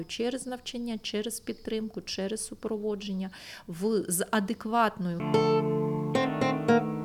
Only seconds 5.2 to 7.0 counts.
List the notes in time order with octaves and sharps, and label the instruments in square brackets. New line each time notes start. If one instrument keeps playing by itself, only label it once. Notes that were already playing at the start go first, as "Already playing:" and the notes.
Already playing: [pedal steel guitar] D3 F3 A3
[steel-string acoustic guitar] A4
[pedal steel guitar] D#3 A3 D4 [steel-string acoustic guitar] C4
[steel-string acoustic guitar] C4
A#3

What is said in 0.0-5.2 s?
через навчання, через підтримку, через супроводження, в, з адекватною